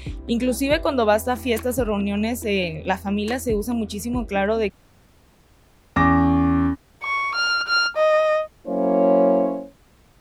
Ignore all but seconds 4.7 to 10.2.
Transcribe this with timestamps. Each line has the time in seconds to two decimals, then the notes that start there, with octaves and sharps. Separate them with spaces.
5.96 E2 C#4 D6 A#6
7.03 C#6
7.35 F6
7.68 F6
7.97 D#5
8.67 F#3 A#3 C#4 E4 C5 C#5